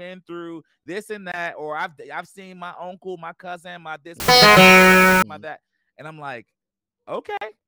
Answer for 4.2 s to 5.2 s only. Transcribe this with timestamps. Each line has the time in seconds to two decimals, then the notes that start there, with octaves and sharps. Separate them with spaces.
4.28 B3
4.42 G#3
4.57 F#3